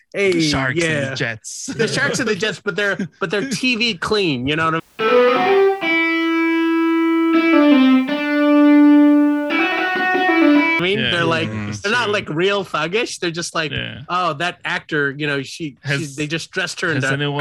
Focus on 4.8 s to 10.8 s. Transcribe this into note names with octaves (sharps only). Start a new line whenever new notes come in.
A3
B3
C4
F#4
G4
E4
E4
D4
C4
D4
E4
F#4
E4
F#4
F#4
F#4
E4
D4
E4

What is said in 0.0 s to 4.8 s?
hey sharks and yeah the jets. the sharks and the jets but they're but they're TV clean you know what I